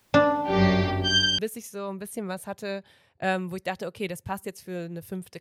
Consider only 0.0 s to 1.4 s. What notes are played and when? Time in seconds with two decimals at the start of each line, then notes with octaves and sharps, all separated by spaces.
0.14 D4
0.48 G1 F#2 G4
1.04 G6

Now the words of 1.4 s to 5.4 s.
bis ich so ein bisschen was hatte, ähm, wo ich dachte, okay, das passt jetzt für eine fünfte